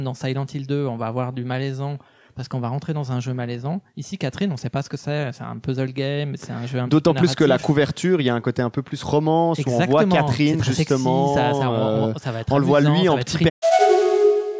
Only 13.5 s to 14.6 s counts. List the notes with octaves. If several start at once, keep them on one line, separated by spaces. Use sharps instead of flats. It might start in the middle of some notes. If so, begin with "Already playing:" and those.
E5
F#5
G#4
F#4
G#4